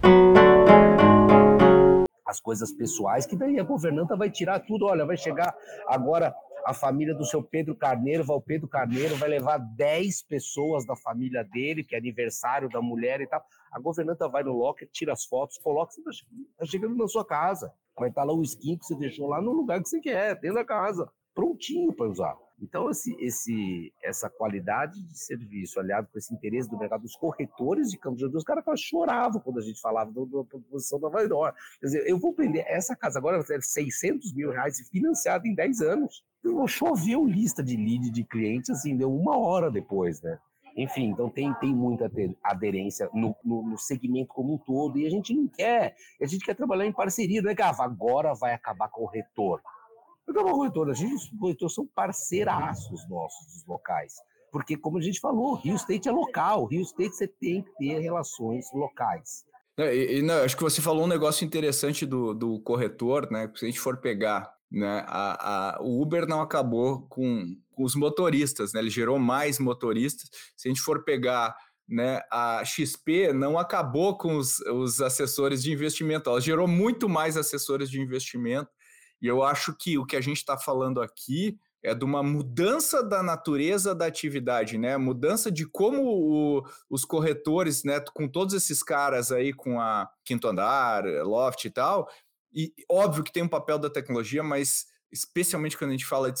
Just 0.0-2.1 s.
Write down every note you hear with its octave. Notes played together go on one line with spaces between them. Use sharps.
F#3 B3 F#4
D3 A3 D4 F#4
E3 G#3 C#4
G#2 G#3 D4 F#4
C#3 G#3 C#4
C#3 F#3 C#4 F#4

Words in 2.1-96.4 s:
as coisas pessoais, que daí a governanta vai tirar tudo. Olha, vai chegar agora a família do seu Pedro Carneiro, vai o Pedro Carneiro vai levar 10 pessoas da família dele, que é aniversário da mulher e tal. A governanta vai no locker, tira as fotos, coloca, está chegando na sua casa. Vai estar lá o skin que você deixou lá no lugar que você quer, dentro da casa, prontinho para usar. Então, esse, esse, essa qualidade de serviço, aliado com esse interesse do mercado dos corretores de Campos de os caras choravam quando a gente falava da proposição da Vaidor. Quer dizer, eu vou prender essa casa agora, 600 mil reais financiada em 10 anos. Choveu lista de lead de clientes, assim, deu uma hora depois, né? Enfim, então tem, tem muita aderência no, no, no, segmento como um todo, e a gente não quer, a gente quer trabalhar em parceria, é que ah, agora vai acabar com o retorno. Acabar com o retorno, a gente, os corretores são parceiraços nossos, dos locais. Porque, como a gente falou, Rio State é local, Rio State você tem que ter relações locais. E, e, não, acho que você falou um negócio interessante do, do corretor, né? Se a gente for pegar, né? A, a, o Uber não acabou com, com os motoristas, né? Ele gerou mais motoristas. Se a gente for pegar né, a XP não acabou com os, os, assessores de investimento, ela gerou muito mais assessores de investimento, e eu acho que o que a gente está falando aqui é de uma mudança da natureza da atividade, né? Mudança de como o, os corretores, né, com todos esses caras aí, com a Quinto Andar, Loft e tal, e óbvio que tem um papel da tecnologia, mas especialmente quando a gente fala de